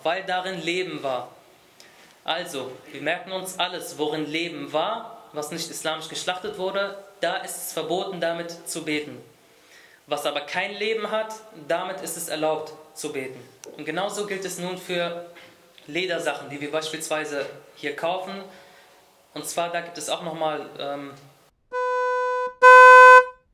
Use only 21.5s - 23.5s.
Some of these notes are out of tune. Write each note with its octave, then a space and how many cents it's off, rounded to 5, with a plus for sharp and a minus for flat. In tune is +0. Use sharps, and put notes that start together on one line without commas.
B4 +20
B4 +45